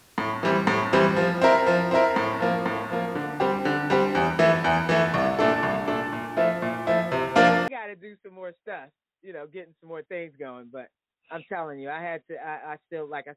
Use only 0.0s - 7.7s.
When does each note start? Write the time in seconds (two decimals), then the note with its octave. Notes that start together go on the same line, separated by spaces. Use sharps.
0.18 A2
0.43 E3 G3 C4
0.67 A2
0.93 E3 G3 C4
1.16 F3
1.42 C4 E4 A#4
1.66 F3
1.91 C4 E4 A#4
2.16 A2
2.40 F3 A#3
2.66 A2
2.90 F3 A#3
3.15 D3
3.40 G3 C4 G4
3.65 D3
3.90 G3 C4 G4
4.15 E2
4.39 E3 A3
4.64 E2
4.89 E3 A3
5.14 C2
5.39 A#2 A3 D4 A4
5.63 C2
5.87 A#2 A3 D4 A4
6.13 A#2
6.37 F3 A3 E4
6.62 A#2
6.87 F3 A3 E4
7.12 C3
7.35 F3 A#3 D4 F4